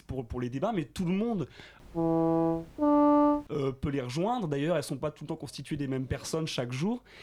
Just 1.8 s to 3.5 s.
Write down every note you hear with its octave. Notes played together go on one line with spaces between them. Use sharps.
E3
D4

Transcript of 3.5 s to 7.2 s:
peut les rejoindre. D'ailleurs, elles sont pas tout le temps constituées des mêmes personnes chaque jour.